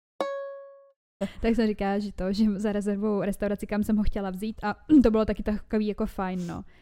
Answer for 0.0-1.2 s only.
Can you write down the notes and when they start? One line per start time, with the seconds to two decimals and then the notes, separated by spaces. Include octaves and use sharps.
0.21 C#5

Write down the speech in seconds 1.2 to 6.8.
tak jsem říkala, že to, že za rezervou restauraci, kam jsem ho chtěla vzít a to bylo taky takový jako fajn, no